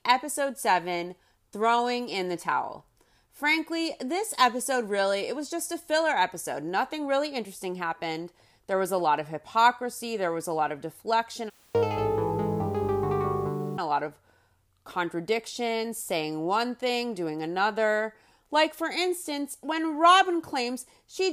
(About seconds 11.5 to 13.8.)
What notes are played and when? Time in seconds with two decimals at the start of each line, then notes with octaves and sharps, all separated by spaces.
11.75 G#2 A#4
11.83 A4
11.91 G#4
11.96 A1 A4
12.18 E3
12.39 G#3
12.60 G2 G4
12.74 G#4
12.82 G1
12.89 G4
13.03 D3 F#4
13.11 G4
13.21 G3 F#4
13.45 D3